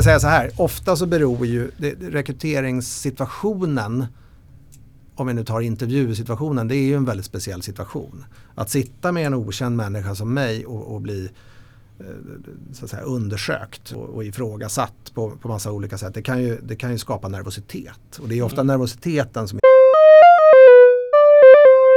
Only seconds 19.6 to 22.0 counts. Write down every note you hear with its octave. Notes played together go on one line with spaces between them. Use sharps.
C5
D#5
F5
D#5
C5
B4
D5
C5
D5
C5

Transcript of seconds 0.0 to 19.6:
säga så här, ofta så beror ju det, rekryteringssituationen, om vi nu tar intervjusituationen, det är ju en väldigt speciell situation. Att sitta med en okänd människa som mig och, och bli eh, så att säga, undersökt och, och ifrågasatt på, på massa olika sätt. Det kan, ju, det kan ju skapa nervositet. Och det är ofta Mm. nervositeten som